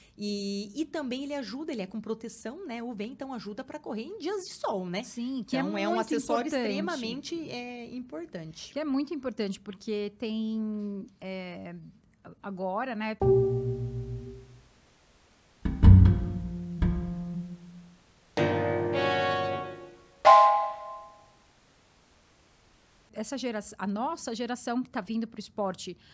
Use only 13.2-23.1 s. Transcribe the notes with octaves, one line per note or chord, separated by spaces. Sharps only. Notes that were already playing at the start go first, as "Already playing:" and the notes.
A#1 B2 G4
C4
A#1 F#2
F3
F3
G1 A#2 D#3 F3 D4 D#4
C#4 F#4 C#5
D#5 E5 G5 G#5 C6